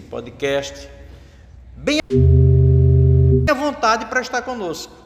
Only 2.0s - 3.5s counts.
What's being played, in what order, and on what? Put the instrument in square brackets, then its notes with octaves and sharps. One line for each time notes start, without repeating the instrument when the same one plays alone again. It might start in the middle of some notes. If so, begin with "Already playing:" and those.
[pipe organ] E2 C3